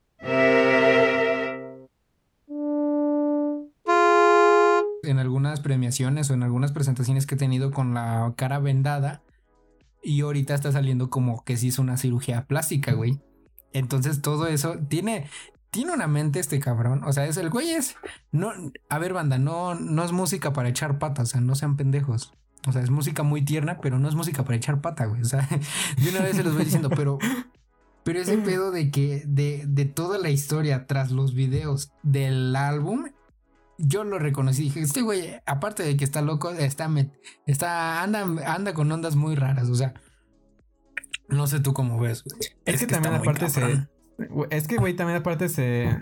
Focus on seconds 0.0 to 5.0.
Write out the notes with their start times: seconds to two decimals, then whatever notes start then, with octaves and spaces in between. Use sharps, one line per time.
0.23 C3 A#4 E5
2.50 D4
3.88 F4 G#4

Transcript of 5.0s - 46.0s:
en algunas premiaciones o en algunas presentaciones que he tenido con la cara vendada y ahorita está saliendo como que se hizo una cirugía plástica, güey. Entonces todo eso tiene, tiene una mente este cabrón. O sea, es el güey es. No, a ver, banda, no, no es música para echar patas, o sea, no sean pendejos. O sea, es música muy tierna, pero no es música para echar pata, güey. O sea, de una vez se los voy diciendo, pero. Pero ese pedo de que de, de toda la historia tras los videos del álbum yo lo reconocí. Dije, este güey, aparte de que está loco, está, está anda, anda con ondas muy raras. O sea, no sé tú cómo ves. Es, que, también aparte se... Es que, güey, también aparte se...